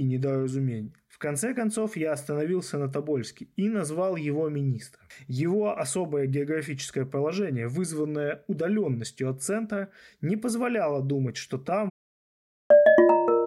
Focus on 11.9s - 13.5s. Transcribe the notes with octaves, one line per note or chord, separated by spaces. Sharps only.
D5
D#5
F4
A#5
A#4